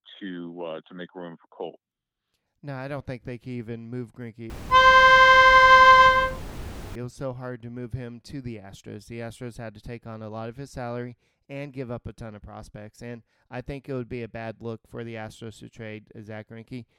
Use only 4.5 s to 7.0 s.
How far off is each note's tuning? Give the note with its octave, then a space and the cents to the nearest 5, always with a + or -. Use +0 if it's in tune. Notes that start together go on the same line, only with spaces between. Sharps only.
C5 +0 C6 -20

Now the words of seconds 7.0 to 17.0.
It was so hard to move him to the Astros. The Astros had to take on a lot of his salary and give up a ton of prospects. And I think it would be a bad look for the Astros to trade Zack Greinke.